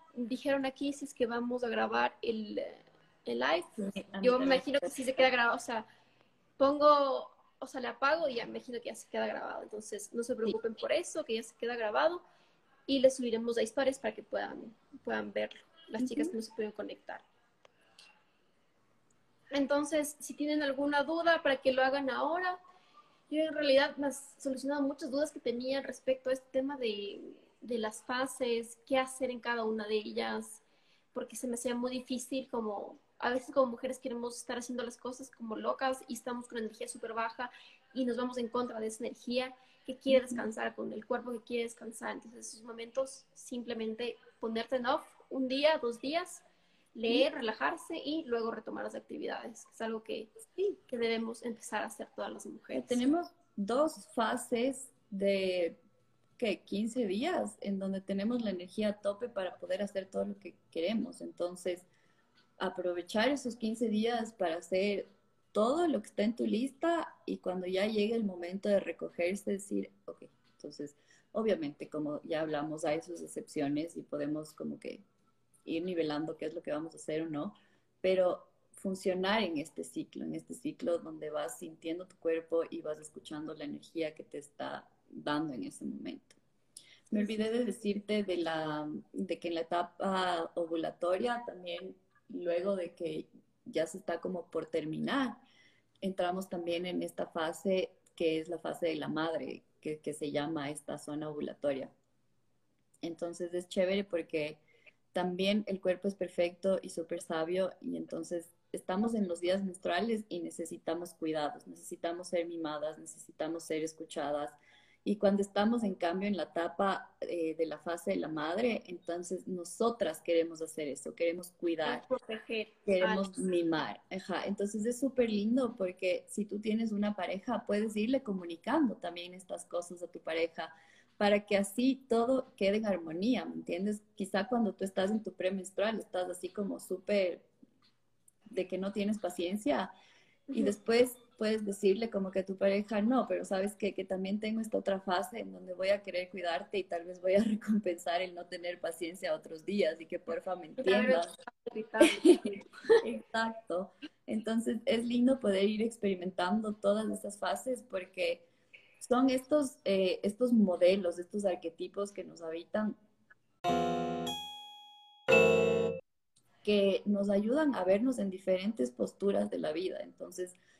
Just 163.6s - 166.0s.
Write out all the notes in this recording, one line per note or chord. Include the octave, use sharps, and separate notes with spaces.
E2 F3
G#5
F#2 E3 A3 C5 E7